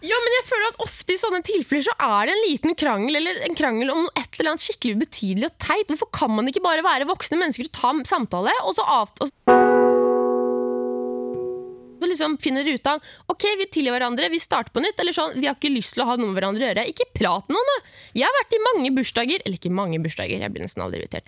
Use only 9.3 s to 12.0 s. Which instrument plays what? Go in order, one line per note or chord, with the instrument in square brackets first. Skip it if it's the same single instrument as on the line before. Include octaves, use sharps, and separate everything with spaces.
[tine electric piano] B3 F#4 G#4 B4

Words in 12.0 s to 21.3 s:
så liksom finner ut av ok, vi tilgir hverandre, vi starter på nytt, eller sånn, vi har ikke lyst til å ha noe med hverandre å gjøre. Ikke prat med noen, da. Jeg har vært i mange bursdager, eller ikke mange bursdager, jeg blir nesten aldri invitert